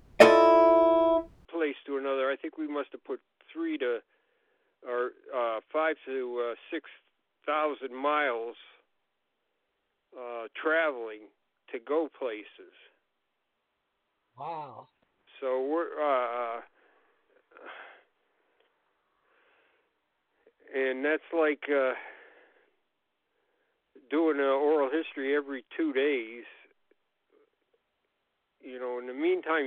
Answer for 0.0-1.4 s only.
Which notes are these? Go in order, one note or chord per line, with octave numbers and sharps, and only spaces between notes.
E4 F4 A4 D5 D#5